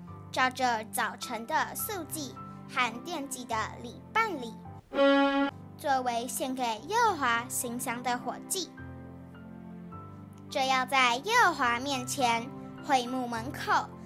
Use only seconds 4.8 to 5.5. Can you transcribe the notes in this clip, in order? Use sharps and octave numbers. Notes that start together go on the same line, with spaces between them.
C#4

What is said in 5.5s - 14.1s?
作为献给耶和华馨香的火祭。这要在耶和华面前会幕门口